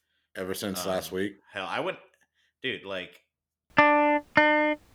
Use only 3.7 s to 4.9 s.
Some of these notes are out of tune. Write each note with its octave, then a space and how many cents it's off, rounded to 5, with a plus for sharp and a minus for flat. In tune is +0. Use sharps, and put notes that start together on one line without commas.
D4 +10
D4 +45